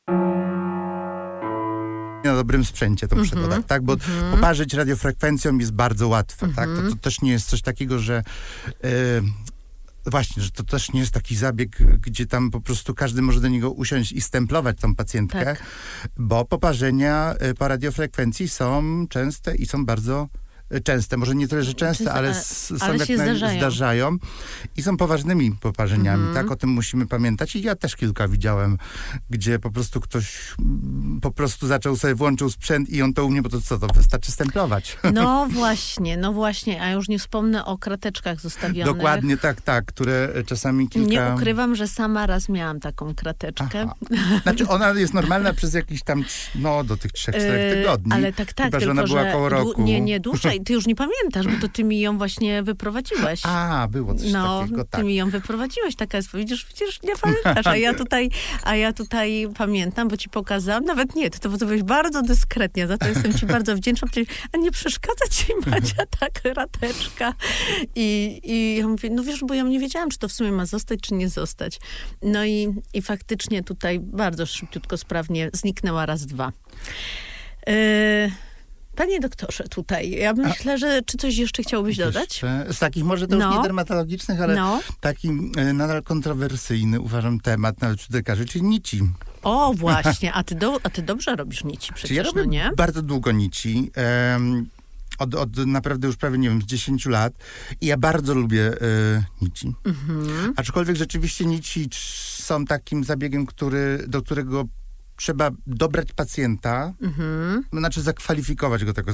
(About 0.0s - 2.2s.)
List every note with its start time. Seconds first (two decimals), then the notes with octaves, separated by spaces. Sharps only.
0.08 F#2 F3
1.42 A2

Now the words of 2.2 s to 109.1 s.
na dobrym sprzęcie to muszę mm -hmm. tak? Bo mm -hmm. poparzyć radiofrekwencją jest bardzo łatwe, mm -hmm. tak? To, mhm. to, też nie jest coś takiego, że Właśnie, że to też nie jest taki zabieg, gdzie tam po prostu każdy może do niego usiąść i stemplować tą pacjentkę, tak. bo poparzenia y, po radiofrekwencji są częste i są bardzo częste, może nie tyle, że częste, ale, są ale jak się zdarzają. zdarzają. i są poważnymi poparzeniami, mm. tak? O tym musimy pamiętać i ja też kilka widziałem, gdzie po prostu ktoś mm, po prostu zaczął sobie, włączył sprzęt i on to u mnie, bo to co, to wystarczy stemplować. No właśnie, no właśnie, a już nie wspomnę o krateczkach zostawionych. Dokładnie, tak, tak, które czasami kilka... Nie ukrywam, że sama raz miałam taką krateczkę. Aha. Znaczy ona jest normalna przez jakiś tam, no do tych trzech, czterech yy, tygodni. Ale tak, tak, Chyba, tylko, że ona była koło roku. Nie, nie, dłużej ty już nie pamiętasz, bo to ty mi ją właśnie wyprowadziłeś. A, było coś no, takiego, tak. ty mi ją wyprowadziłeś, taka jest, widzisz, widzisz, nie pamiętasz, a ja tutaj, a ja tutaj pamiętam, bo ci pokazałam, nawet nie, to, to byłeś bardzo dyskretnie, za to jestem ci bardzo wdzięczna, a nie przeszkadza ci Macia ta rateczka. I, I ja mówię, no wiesz, bo ja nie wiedziałam, czy to w sumie ma zostać, czy nie zostać. No i, i faktycznie tutaj bardzo szybciutko, sprawnie zniknęła raz, dwa. Yy, Panie doktorze, tutaj, ja myślę, że czy coś jeszcze chciałbyś dodać? Z takich może to no. już nie dermatologicznych, ale no. taki e, nadal kontrowersyjny uważam temat nawet wśród lekarzy, czyli nici. O, właśnie, a ty, do, a ty dobrze robisz nici przecież, ja robię no nie? bardzo długo nici. Um, od, od naprawdę już prawie, nie wiem, z 10 lat. I ja bardzo lubię y, nici. Mhm. Aczkolwiek rzeczywiście nici są takim zabiegiem, który, do którego trzeba dobrać pacjenta, mhm. znaczy zakwalifikować go tego